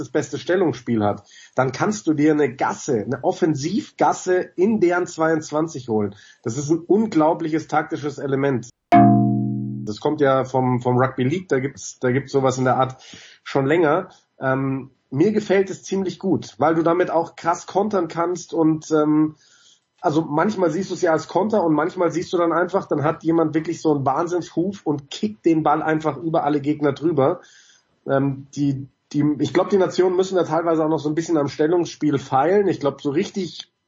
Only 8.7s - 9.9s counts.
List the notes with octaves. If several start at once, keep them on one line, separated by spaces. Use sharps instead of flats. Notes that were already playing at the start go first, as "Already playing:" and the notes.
B2 G#3 C#4 E4 F5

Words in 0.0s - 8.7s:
das beste Stellungsspiel hat, dann kannst du dir eine Gasse, eine Offensivgasse in deren 22 holen. Das ist ein unglaubliches taktisches Element.